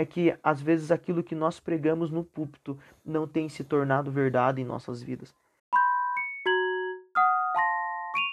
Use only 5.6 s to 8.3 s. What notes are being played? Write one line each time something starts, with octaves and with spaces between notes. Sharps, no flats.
B5 C6 G6
C#7
F#4 A#5 G#6 F#7
F#5 D#6 F6
F5 A5 C6 A#6
C#6 D7 D#7 F7